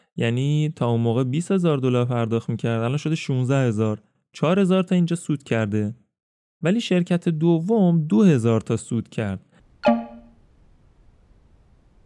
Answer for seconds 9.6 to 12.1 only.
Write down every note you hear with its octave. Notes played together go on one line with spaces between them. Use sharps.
A#3 D5 G#5 F6